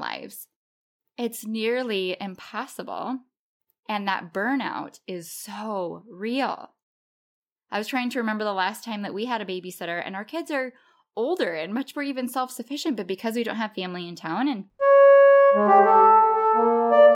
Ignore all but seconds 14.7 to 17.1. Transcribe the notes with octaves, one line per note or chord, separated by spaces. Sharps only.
C#5
G#3
G4
A4
A4
A#3
D5